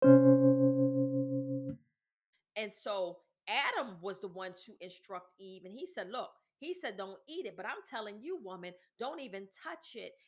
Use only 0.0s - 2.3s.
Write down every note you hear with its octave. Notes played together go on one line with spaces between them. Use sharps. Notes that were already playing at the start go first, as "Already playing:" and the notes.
C3 C#4 C5